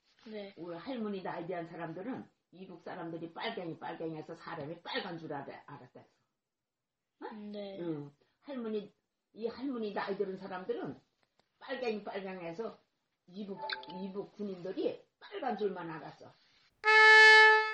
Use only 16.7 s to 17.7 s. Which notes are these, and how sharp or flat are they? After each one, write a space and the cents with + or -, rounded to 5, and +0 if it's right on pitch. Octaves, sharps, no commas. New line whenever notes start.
A4 -20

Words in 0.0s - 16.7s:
네, 우리 할머니 나이 대한 사람들은 이북 사람들이 빨갱이 빨갱이해서 사람이 빨간 줄 알아, 알았다. 음, 네, 응. 할머니, 이 할머니 나이 들은 사람들은 빨갱이 빨갱해서 이북, 이북 군인들이 빨간 줄만 알았어.